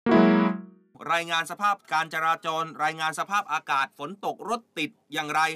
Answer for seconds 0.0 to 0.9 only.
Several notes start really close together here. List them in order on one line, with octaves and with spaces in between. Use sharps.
A#3 F#4 E4 G#3 F#3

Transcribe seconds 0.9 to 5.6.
รายงานสภาพการจราจร รายงานสภาพอากาศฝนตกรถติดอย่างไร